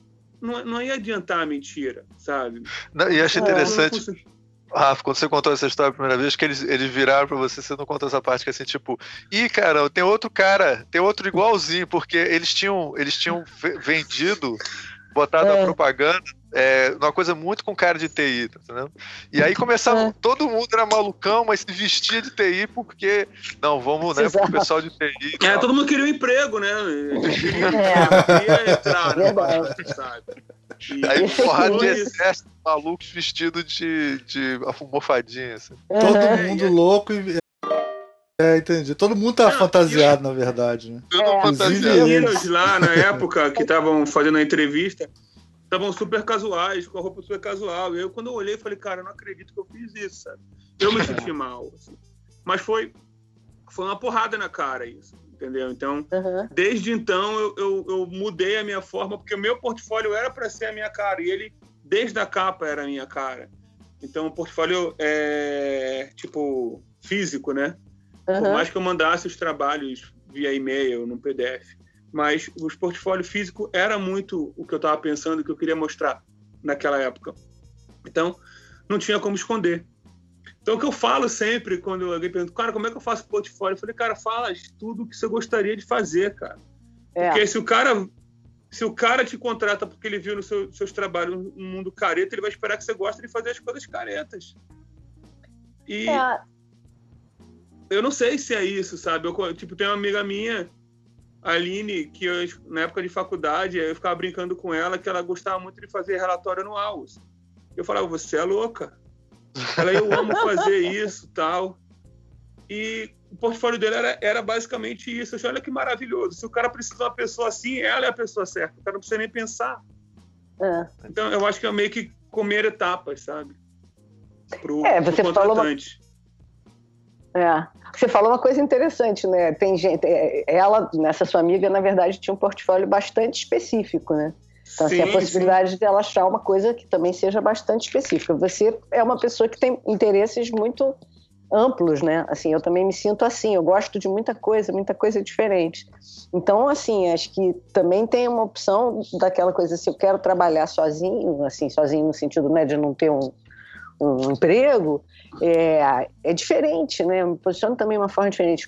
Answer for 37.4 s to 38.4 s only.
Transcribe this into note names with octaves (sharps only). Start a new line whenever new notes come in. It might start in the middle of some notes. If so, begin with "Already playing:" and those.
G4 A#4 D#5 F5 G5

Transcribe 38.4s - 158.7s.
É, entendi. Todo mundo tá fantasiado, na verdade, né? Tudo É. fantasiado. Inclusive, meninos lá na época que estavam fazendo a entrevista estavam super casuais, com a roupa super casual. E eu, quando eu olhei, falei, cara, eu não acredito que eu fiz isso, sabe? Eu me senti mal. assim. Mas foi, foi uma porrada na cara isso, entendeu? Então, Uhum. desde então, eu, eu, eu mudei a minha forma, porque o meu portfólio era para ser a minha cara, e ele, desde a capa, era a minha cara. Então, o portfólio é, tipo, físico, né? Por Uhum. mais que eu mandasse os trabalhos via e-mail, no PDF. Mas os portfólio físico era muito o que eu estava pensando, o que eu queria mostrar naquela época. Então, não tinha como esconder. Então, o que eu falo sempre quando alguém pergunta, cara, como é que eu faço portfólio? Eu falei, cara, fala tudo o que você gostaria de fazer, cara. É. Porque se o cara se o cara te contrata porque ele viu nos seu, seus trabalhos um mundo careta, ele vai esperar que você goste de fazer as coisas caretas. E É, eu não sei se é isso, sabe? Eu, tipo, tem uma amiga minha, a Aline, que eu, na época de faculdade, eu ficava brincando com ela que ela gostava muito de fazer relatório anual. Eu falava, você é louca. Ela, eu amo fazer isso tal. E o portfólio dele era, era basicamente isso. Eu olha que maravilhoso. Se o cara precisa de uma pessoa assim, ela é a pessoa certa. O cara não precisa nem pensar. é. Então, eu acho que é meio que comer etapas, sabe? Pro, É, pro você falou uma-. É. Você falou uma coisa interessante, né? Tem gente, é, ela, nessa sua amiga, na verdade, tinha um portfólio bastante específico, né? Então, assim, a Sim, possibilidade dela achar uma coisa que também seja bastante específica. Você é uma pessoa que tem interesses muito amplos, né? Assim, eu também me sinto assim, eu gosto de muita coisa, muita coisa diferente. Então, assim, acho que também tem uma opção daquela coisa, se eu quero trabalhar sozinho, assim, sozinho no sentido, né, de não ter um, um emprego, é, é diferente, né? Eu me posiciono também de uma forma diferente.